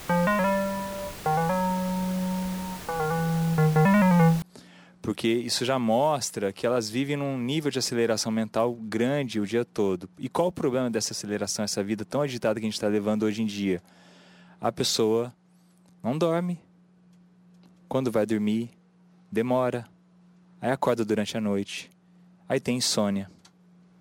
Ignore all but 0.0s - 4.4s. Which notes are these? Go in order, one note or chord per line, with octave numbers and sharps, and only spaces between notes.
F3
G#3
F#3
G3
D#3
E3
F#3
E3
D#3
E3
D#3
D#3
G3
G#3
F#3
F3
E3